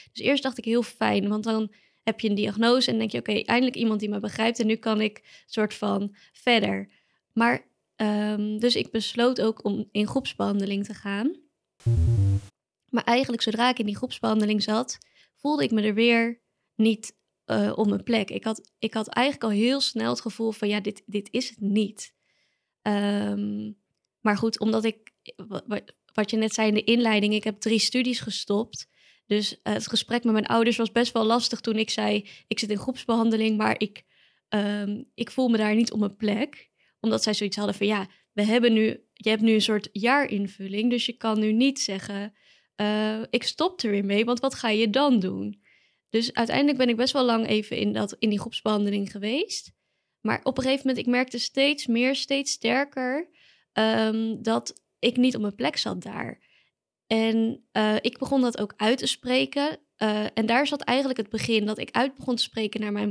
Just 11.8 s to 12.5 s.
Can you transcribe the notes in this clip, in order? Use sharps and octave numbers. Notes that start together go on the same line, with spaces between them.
A#2
E2
A#2
G2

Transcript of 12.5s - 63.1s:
Maar eigenlijk zodra ik in die groepsbehandeling zat, voelde ik me er weer niet uh, op mijn plek. Ik had, ik had eigenlijk al heel snel het gevoel van ja, dit, dit is het niet. Um, maar goed, omdat ik, wat je net zei in de inleiding, ik heb drie studies gestopt. Dus uh, het gesprek met mijn ouders was best wel lastig toen ik zei, ik zit in groepsbehandeling, maar ik, um, ik voel me daar niet op mijn plek. Omdat zij zoiets hadden van, ja, we hebben nu, je hebt nu een soort jaarinvulling, dus je kan nu niet zeggen, uh, ik stop er weer mee, want wat ga je dan doen? Dus uiteindelijk ben ik best wel lang even in, dat, in die groepsbehandeling geweest. Maar op een gegeven moment, ik merkte steeds meer, steeds sterker um, dat ik niet op mijn plek zat daar. En uh, ik begon dat ook uit te spreken. Uh, en daar zat eigenlijk het begin dat ik uit begon te spreken naar mijn